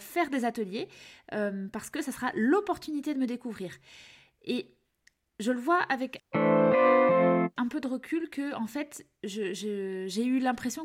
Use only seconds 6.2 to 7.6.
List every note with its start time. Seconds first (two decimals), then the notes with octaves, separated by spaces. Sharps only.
6.35 E3 A3 D4 C5
6.72 B3 D4 F4 B4 D5
7.09 F3 A3 C4 F4